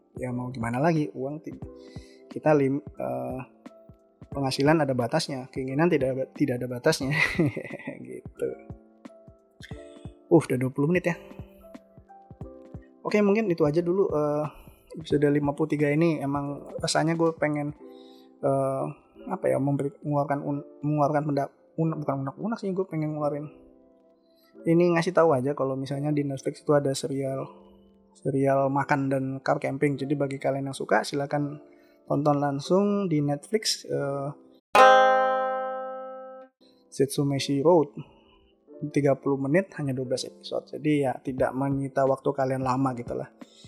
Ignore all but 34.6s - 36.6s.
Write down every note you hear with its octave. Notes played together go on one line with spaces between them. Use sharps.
G#3 C4